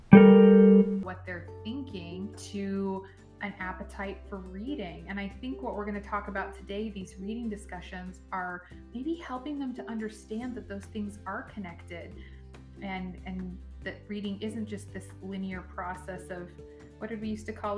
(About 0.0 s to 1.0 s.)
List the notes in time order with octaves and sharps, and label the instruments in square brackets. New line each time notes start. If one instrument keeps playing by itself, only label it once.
[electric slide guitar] G3 A4 A#4